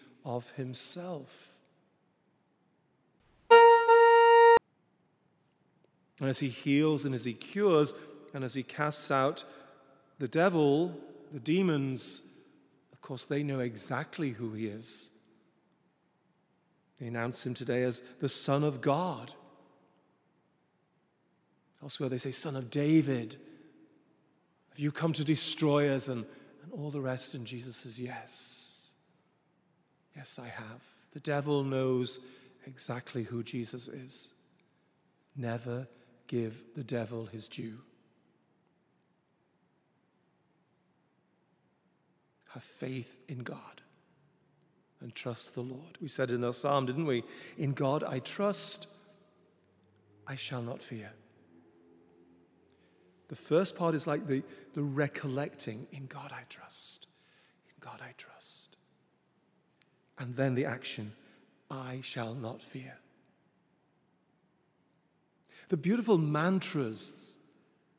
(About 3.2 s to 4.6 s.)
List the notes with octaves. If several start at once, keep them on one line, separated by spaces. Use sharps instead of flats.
A#4
A#4